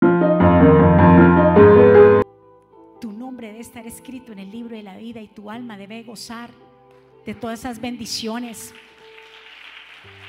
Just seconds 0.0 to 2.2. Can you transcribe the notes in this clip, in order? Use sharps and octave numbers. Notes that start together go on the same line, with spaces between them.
F3
D#4
F2
D#3
F2
F2
F3
D#4
G#2
B3
G#4